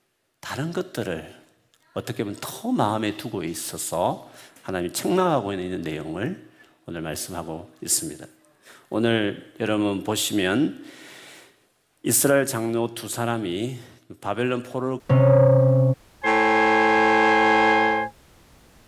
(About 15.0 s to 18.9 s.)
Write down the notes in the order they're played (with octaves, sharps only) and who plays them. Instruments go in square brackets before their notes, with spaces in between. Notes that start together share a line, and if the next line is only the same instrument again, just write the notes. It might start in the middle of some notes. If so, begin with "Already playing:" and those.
[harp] C3 C#4
[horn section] A2 C5 G#5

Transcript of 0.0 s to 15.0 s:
다른 것들을 어떻게 보면 더 마음에 두고 있어서 하나님이 책망하고 있는 내용을 오늘 말씀하고 있습니다. 오늘 여러분 보시면 이스라엘 장로 두 사람이 바벨론 포로로